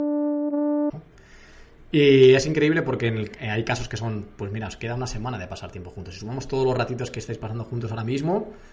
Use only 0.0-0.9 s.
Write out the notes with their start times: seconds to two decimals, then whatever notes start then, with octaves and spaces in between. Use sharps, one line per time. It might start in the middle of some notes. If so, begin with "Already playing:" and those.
Already playing: D4
0.51 D4